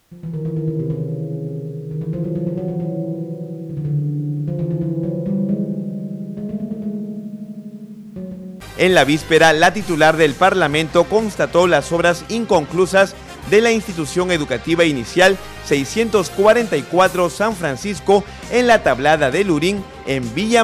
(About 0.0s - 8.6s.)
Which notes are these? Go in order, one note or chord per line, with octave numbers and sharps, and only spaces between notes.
F3
E3
D#3
E3
D#3
C#3
C3
C#3
D#3
E3
F3
F#3
F#3
F3
F#3
E3
E3
D3
C#3
D3
F3
E3
E3
F3
F#3
G3
G#3
G#3
A3
A#3
A3
G#3
F#3
F#3